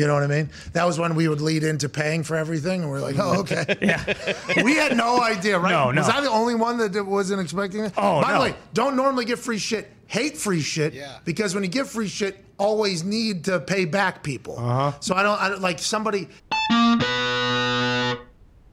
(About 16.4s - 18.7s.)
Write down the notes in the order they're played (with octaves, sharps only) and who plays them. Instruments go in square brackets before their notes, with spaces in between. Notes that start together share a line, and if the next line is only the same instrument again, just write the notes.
[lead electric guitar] A5
A#3
B2 B4